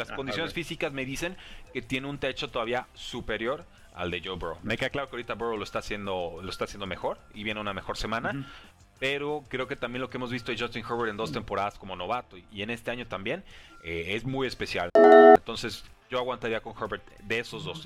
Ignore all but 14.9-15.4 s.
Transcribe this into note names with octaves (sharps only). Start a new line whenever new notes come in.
B3 E4 G#4 E5
F#5
E5